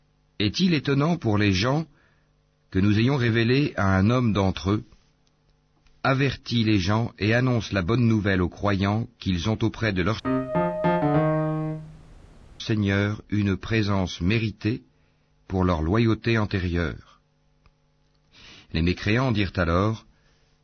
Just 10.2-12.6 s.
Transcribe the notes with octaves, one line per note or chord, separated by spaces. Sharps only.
C3 D#5
F3
F3
D3
D#3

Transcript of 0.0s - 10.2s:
Est-il étonnant pour les gens que nous ayons révélé à un homme d'entre eux Avertis les gens et annonce la bonne nouvelle aux croyants qu'ils ont auprès de leur